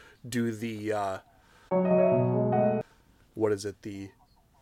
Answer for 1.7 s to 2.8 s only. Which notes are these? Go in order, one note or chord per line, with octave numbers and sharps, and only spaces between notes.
F#3 C#5
D#5
F#3
C#5 E5
B2
G#3
A3 D#5 F#5